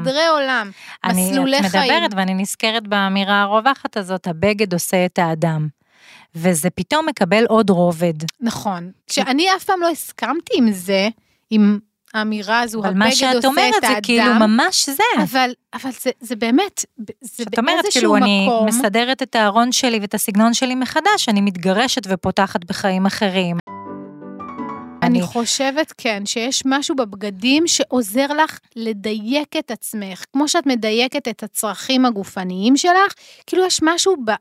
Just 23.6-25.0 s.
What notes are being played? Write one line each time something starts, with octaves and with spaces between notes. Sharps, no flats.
G2 B5
D3 G3 B3 D4
D3
G3 B3 D4
E2 D6
C#6
D3 A3 C#4 B5
C#6
E2